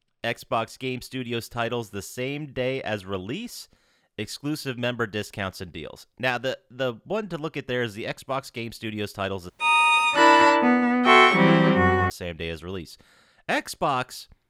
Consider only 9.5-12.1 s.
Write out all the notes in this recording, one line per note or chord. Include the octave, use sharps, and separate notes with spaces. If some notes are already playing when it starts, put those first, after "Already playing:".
A#5 D#6
D4 E4 A#4 A5 B5 F#6
B3
F#4 A4 E5 G5 C6 C#6
E3 F#3 G3 C4 E4
F#2 F#4